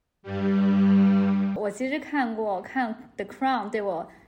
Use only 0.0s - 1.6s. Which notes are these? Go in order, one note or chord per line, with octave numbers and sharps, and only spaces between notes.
G2 G3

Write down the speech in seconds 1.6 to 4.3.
我其实看过，看 The Crown 对我